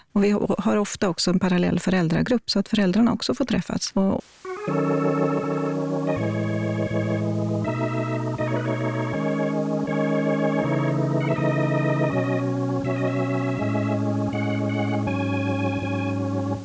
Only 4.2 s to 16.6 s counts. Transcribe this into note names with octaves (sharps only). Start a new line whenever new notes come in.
F#4
G#4
D#3 F#3 C#4 A4
D#3 F#3 C#4
D#5
A2 E3 G#3 C#5
A2 E3 G#3
B2 A3 D#4 E5
B2 A3 D#4 D#5
C#5
B4
C#5
D#3 G#3 C#4
D#3 G#3 C#4 C#5
C#3 E3 A3 D#4
F#5
E5
C#3 E3 A3 D#4 D#5
B2 F#3 C#4
B2 F#3 C#4 E5
D#5
E5
A2 G#3 C#4
A2 G#3 C#4 F#5
F#5
G#2 F#3 C#4 G#5
G#2 F#3 C#4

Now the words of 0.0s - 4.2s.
Och vi har ofta också en parallell föräldragrupp så att föräldrarna också får träffas och,